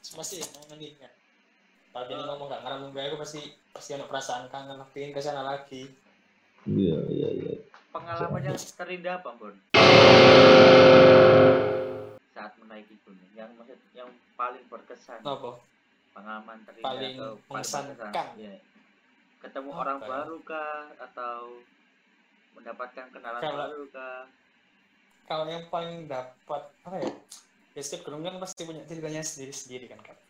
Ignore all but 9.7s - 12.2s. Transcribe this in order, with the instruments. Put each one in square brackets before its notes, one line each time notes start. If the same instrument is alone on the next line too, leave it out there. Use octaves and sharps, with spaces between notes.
[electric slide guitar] F#4 G#4 A4 C5 C#5 E5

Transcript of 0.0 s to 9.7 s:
Masih mengingat. Kalau dia ngomong gak ngarang gue, aku pasti pasti ada perasaan kangen, pengen ke sana lagi. Iya, iya, iya. Pengalaman yang terindah apa, Bon?